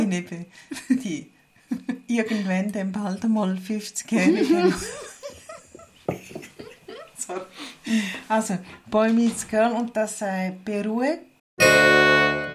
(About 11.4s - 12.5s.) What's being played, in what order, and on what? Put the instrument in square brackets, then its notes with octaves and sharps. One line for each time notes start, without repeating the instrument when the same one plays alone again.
[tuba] D2 [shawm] F#4 [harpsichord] C5 D#5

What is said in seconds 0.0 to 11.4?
sind eben die irgendwann dann bald einmal 50-Jährigen. Sorry. Also, Boy Meets Girl und das äh, beruht